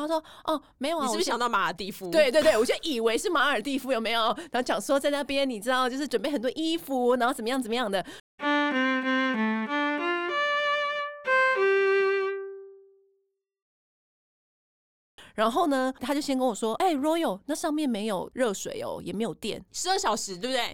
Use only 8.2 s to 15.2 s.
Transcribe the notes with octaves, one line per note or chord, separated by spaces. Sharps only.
D4
C4
C4
A3
D4
F4
D5
C5
G4